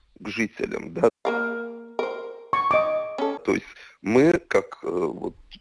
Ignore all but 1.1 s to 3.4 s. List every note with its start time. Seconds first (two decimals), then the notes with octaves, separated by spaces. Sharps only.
1.25 A#3 A#4 F5
1.99 A#4 C5
2.53 C#6
2.71 D#5 D6
3.18 C#4 A4